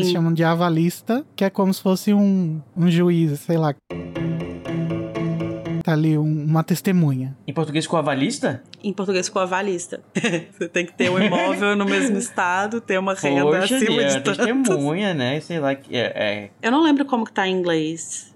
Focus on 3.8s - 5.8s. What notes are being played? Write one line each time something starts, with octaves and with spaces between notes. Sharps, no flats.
F2
C3 E3
F2
C3 E3
A2
E3 A3
A2
E3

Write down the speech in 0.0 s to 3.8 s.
Eles chamam de avalista, que é como se fosse um, um juiz, sei lá, que